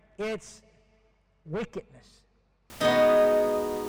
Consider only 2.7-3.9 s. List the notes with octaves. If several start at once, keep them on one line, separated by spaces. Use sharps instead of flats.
B2 G#3 B3 D#4